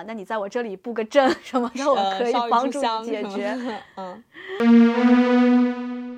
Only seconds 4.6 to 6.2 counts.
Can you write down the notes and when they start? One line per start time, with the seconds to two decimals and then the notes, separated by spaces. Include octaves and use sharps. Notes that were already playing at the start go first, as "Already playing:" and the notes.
Already playing: A#3
4.92 B3